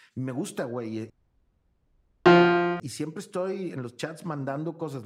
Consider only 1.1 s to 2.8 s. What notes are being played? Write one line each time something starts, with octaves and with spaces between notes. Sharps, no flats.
F3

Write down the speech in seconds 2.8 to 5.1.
Y siempre estoy en los chats mandando cosas.